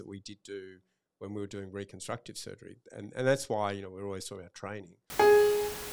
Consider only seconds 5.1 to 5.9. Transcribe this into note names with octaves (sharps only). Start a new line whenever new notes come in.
G#4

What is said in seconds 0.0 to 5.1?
that we did do when we were doing reconstructive surgery. And, and that's why, you know, we're always talking about training.